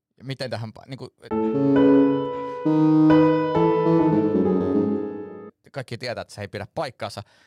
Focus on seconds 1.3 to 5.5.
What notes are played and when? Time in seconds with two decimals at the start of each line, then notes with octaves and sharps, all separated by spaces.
1.31 A2 A4
1.53 C#3
1.76 B4
2.66 D#3
3.10 B4
3.55 E3 A4
3.85 E3
3.99 D#3 A4
4.12 G#2
4.22 G#2
4.33 F#2
4.44 F#2 G#4
4.60 F#2
4.74 G#2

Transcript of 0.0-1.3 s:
miten tähän, niin kuin,